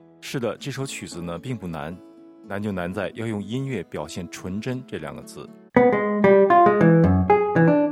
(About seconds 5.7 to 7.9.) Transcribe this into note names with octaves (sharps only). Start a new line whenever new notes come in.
B3
G#3
G3
F4
G#3
E3
F#2
G#4
E3
D4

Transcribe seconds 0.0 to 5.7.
是的，这首曲子呢并不难，难就难在要用音乐表现“纯真”这两个字。